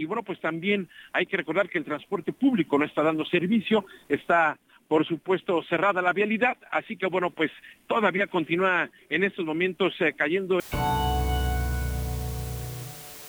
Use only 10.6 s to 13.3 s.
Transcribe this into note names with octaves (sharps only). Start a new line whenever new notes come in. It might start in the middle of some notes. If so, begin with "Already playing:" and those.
C2 F#2 B2 D3 D#3 E4 F#5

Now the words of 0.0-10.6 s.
bueno, pues también hay que recordar que el transporte público no está dando servicio, está por supuesto cerrada la vialidad, así que bueno, pues todavía continúa en estos momentos eh, cayendo